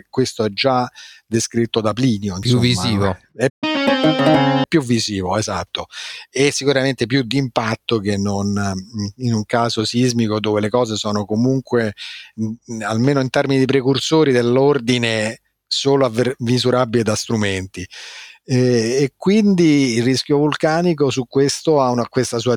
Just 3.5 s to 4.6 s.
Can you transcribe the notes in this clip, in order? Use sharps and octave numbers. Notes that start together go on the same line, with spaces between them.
D#4
C#4
C4 C#4
D#3
C#3
D#3
C#3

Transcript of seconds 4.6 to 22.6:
più visivo, esatto. E sicuramente più di impatto che non in un caso sismico dove le cose sono comunque, almeno in termini di precursori dell'ordine, solo avver- misurabile da strumenti. Eh, e quindi il rischio vulcanico su questo ha una, questa sua